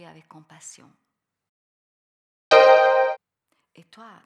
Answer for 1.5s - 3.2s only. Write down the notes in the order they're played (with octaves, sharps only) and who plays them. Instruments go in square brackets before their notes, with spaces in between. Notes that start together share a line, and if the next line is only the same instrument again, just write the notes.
[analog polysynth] A#4 C5 D#5 G5